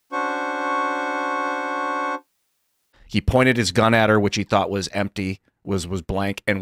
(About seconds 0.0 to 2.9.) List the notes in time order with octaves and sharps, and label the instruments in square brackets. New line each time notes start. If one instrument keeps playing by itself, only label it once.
[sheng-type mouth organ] C#4 D4 F#4 C5 C#6